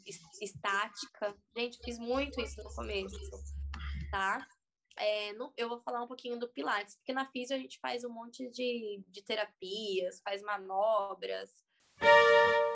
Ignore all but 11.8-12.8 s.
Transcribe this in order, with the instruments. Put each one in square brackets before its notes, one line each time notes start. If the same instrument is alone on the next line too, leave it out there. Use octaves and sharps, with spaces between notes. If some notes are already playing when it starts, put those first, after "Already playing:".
[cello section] A#4 D5